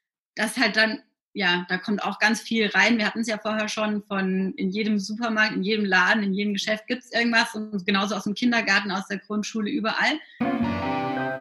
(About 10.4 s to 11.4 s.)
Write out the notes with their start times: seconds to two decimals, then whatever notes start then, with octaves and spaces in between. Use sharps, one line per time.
10.41 A#3 B3 C#4 F4
10.62 F#2 E3 D4 A#5
10.82 C4 G4
11.17 C5 E5 D#6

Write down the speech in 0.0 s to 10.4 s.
dass halt dann ja, da kommt auch ganz viel rein. Wir hatten es ja vorher schon von in jedem Supermarkt, in jedem Laden, in jedem Geschäft gibt es irgendwas und genauso aus dem Kindergarten, aus der Grundschule, überall.